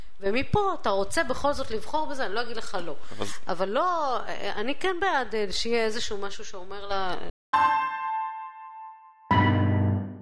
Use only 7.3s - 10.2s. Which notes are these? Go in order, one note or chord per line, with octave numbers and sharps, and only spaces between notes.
A5 C6 G6
G2 B2 D#3 B5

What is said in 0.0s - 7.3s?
ומפה אתה רוצה בכל זאת לבחור בזה, אני לא אגיד לך לא. אבל- אבל לא, אני כן בעד אה, שיהיה איזשהו משהו שאומר ל,